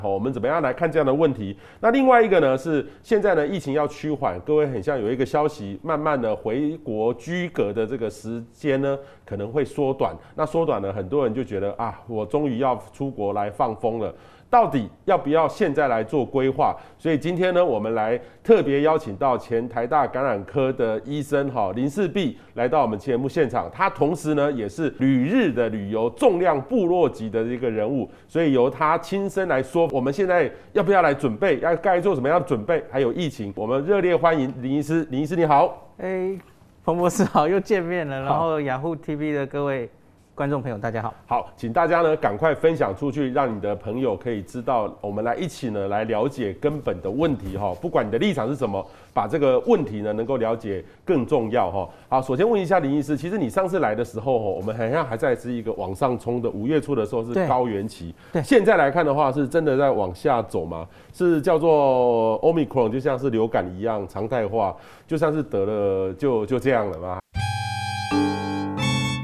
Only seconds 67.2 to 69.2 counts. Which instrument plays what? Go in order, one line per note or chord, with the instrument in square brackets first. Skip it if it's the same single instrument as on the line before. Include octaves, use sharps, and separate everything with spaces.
[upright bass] G2 A#2 [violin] G5 G#5
[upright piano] G1 [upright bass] G3 [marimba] D4 G#4
[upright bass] D#2 [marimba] C3 G#3 B3 [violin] A5 C#6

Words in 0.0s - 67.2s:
哈，我们怎么样来看这样的问题？那另外一个呢，是现在呢疫情要趋缓，各位很像有一个消息，慢慢的回国居隔的这个时间呢可能会缩短。那缩短了，很多人就觉得啊，我终于要出国来放风了。到底要不要现在来做规划？所以今天呢，我们来特别邀请到前台大感染科的医生哈林氏璧来到我们节目现场。他同时呢也是旅日的旅游重量部落级的一个人物，所以由他亲身来说，我们现在要不要来准备？要该做什么样的准备？还有疫情，我们热烈欢迎林医师。林医师你好，哎，彭博士好，又见面了。然后雅虎 TV 的各位。观众朋友，大家好，好，请大家呢赶快分享出去，让你的朋友可以知道，我们来一起呢来了解根本的问题哈，不管你的立场是什么。把这个问题呢能够了解更重要哈。好，首先问一下林医师，其实你上次来的时候，我们好像还在是一个往上冲的，五月初的时候是高原期。对。现在来看的话，是真的在往下走吗？是叫做 Omicron，就像是流感一样常态化，就像是得了就就这样了吗？